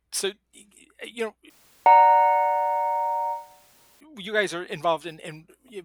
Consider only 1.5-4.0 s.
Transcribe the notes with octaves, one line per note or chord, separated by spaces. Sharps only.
D5 F#5 A#5